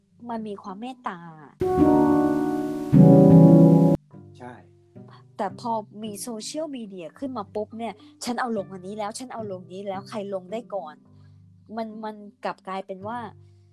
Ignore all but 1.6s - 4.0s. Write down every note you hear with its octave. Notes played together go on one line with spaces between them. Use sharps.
F#4
A#3 D4 D#4 F#4
C#3 E3 F#3 G3 B3 C#4
E3 F3 C#4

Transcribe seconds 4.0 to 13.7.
ใช่แต่พอมีโซเชียลมีเดียขึ้นมาปุ๊บเนี่ย ฉันเอาลงอันนี้แล้ว ฉันเอาลงนี้แล้วใครลงได้ก่อนมันมันกลับกลายเป็นว่า